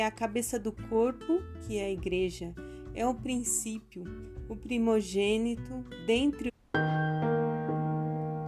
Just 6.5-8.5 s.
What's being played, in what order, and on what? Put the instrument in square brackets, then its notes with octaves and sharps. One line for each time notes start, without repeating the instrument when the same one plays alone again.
[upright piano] D#3 G6
A#3
D#3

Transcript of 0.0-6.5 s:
é a cabeça do corpo, que é a igreja, é o princípio, o primogênito dentre